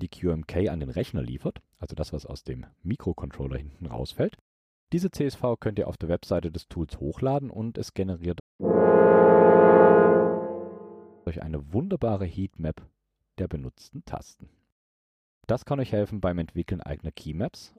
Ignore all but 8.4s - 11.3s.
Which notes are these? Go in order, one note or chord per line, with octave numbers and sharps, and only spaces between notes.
F#2 A2 F3 G#3